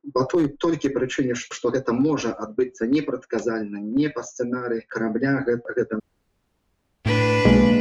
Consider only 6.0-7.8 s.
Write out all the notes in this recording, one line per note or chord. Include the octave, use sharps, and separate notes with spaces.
A2 D4 B4
B1 G#3 A#3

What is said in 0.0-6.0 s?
По той толькі прычыне што гэта можа адбыцца непрадказальна не па сцэнары карабля гэта, гэта